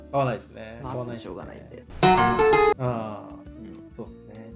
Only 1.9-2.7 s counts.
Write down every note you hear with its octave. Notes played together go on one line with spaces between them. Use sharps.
F#3
A#2
A4
G#4